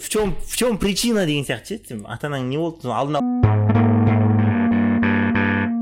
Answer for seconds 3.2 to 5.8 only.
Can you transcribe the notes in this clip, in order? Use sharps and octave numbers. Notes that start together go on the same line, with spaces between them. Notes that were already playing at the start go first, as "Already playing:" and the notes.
Already playing: B3
G#2
A3
G#2 A#3
G#2
G2
G2
G2
G2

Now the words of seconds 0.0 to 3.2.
в чем в чем причина деген сияқты ше сен ата анаң не болды соны алдын